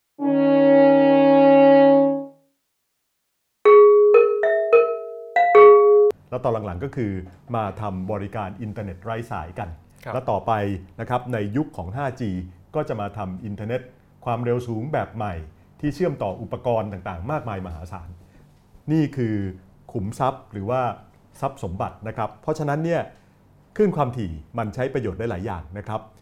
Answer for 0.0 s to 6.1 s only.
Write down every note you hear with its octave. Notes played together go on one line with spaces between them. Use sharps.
D#3 C#4
G#4
A#4
E5
A#4
F5
G#4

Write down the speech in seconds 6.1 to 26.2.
แล้วตอนหลังๆก็คือมาทำบริการอินเทอร์เน็ตไร้สายกันครับแล้วต่อไป นะครับในยุคของ 5G ก็จะมาทำอินเทอร์เน็ตความเร็วสูงแบบใหม่ที่เชื่อมต่ออุปกรณ์ต่างๆ มากมายมหาศาลนี่คือขุมทรัพย์หรือว่าทรัพย์สมบัตินะครับ เพราะฉะนั้นเนี่ยคลื่นความถี่มันใช้ประโยชน์ได้หลายอย่างนะครับ